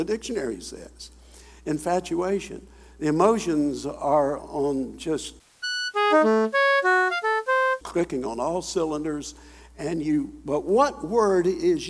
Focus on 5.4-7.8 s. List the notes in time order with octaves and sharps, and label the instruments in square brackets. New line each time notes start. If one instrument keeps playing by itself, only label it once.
[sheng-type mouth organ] F#6
G#4
D#4
A3
C#5
F#4
F5
A4
C5